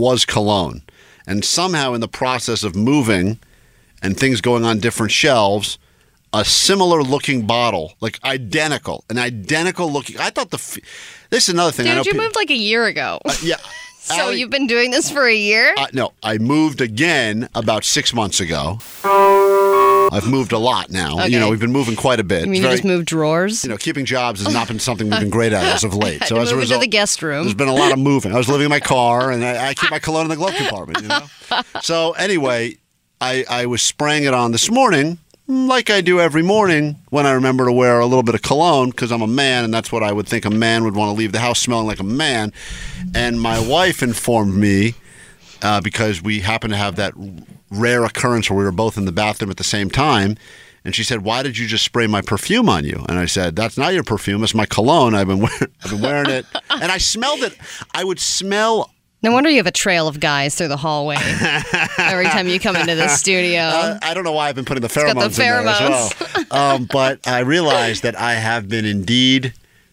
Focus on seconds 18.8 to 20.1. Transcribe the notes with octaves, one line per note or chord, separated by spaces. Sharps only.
G3
C#6